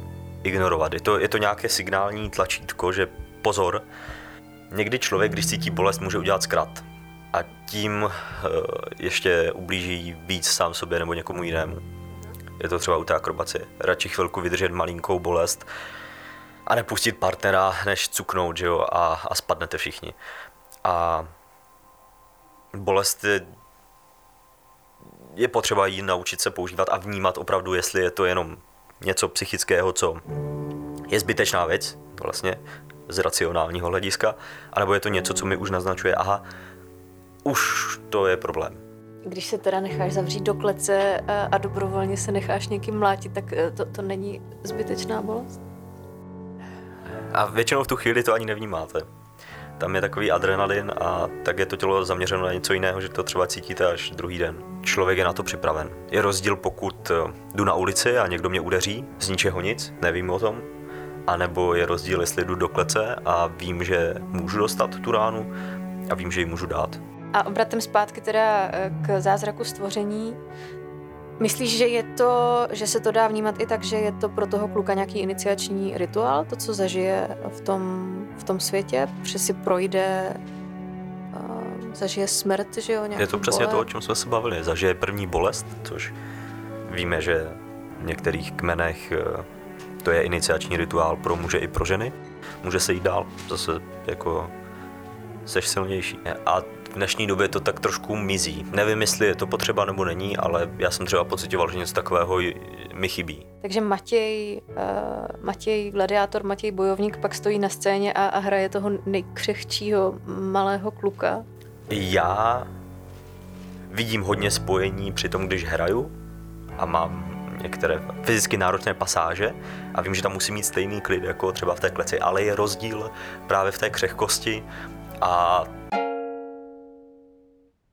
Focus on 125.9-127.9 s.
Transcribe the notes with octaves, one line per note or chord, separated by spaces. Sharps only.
C#4 A#4 F5 G#5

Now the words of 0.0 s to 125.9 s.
ignorovat. Je to, je to nějaké signální tlačítko, že pozor, někdy člověk, když cítí bolest, může udělat zkrat a tím eh, ještě ublíží víc sám sobě nebo někomu jinému. Je to třeba u té akrobacie. Radši chvilku vydržet malinkou bolest a nepustit partnera, než cuknout, že jo, a, a spadnete všichni. A bolest je, je potřeba jí naučit se používat a vnímat opravdu, jestli je to jenom něco psychického, co je zbytečná věc, vlastně z racionálního hlediska, anebo je to něco, co mi už naznačuje, aha, už to je problém. Když se teda necháš zavřít do klece a, dobrovolně se necháš někým mlátit, tak e, to, to není zbytečná bolest? A většinou v tu chvíli to ani nevnímáte. Tam je takový adrenalin a tak je to tělo zaměřeno na něco jiného, že to třeba cítíte až druhý den. Člověk je na to připraven. Je rozdíl, pokud e, jdu na ulici a někdo mě udeří, z ničeho nic, nevím o tom, a nebo je rozdíl, jestli jdu do klece a vím, že můžu dostat tu ránu a vím, že ji můžu dát. A obratem zpátky teda eh, k zázraku stvoření. Myslíš, že je to, že se to dá vnímat i tak, že je to pro toho kluka nějaký iniciační rituál, to, co zažije v tom, v tom světě, že si projde, uh, zažije smrt, že jo? Je to přesně to, o čem jsme se bavili. Zažije první bolest, což víme, že v některých kmenech eh, to je iniciační rituál pro muže i pro ženy. Může se jít dál, zase jako seš silnější. A v dnešní době to tak trošku mizí. Nevím, jestli je to potřeba nebo není, ale já jsem třeba pocitoval, že něco takového mi chybí. Takže Matěj, uh, Matěj gladiátor, Matěj bojovník pak stojí na scéně a, a hraje toho nejkřehčího malého kluka. Já vidím hodně spojení při tom, když hraju a mám některé fyzicky náročné pasáže a vím, že tam musím mít stejný klid jako třeba v té kleci, ale je rozdíl právě v té křehkosti a